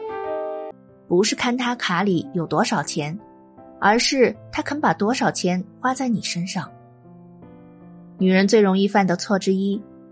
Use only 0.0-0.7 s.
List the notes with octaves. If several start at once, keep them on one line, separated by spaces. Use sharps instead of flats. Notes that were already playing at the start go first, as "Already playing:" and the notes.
Already playing: A4
G4
D#4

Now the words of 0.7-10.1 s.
不是看他卡里有多少钱，而是他肯把多少钱花在你身上。女人最容易犯的错之一，